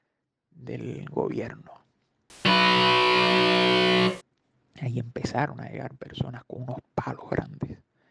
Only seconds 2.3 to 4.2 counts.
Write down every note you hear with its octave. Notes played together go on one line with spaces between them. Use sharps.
F#3 B4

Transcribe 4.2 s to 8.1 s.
Ahí empezaron a llegar personas con unos palos grandes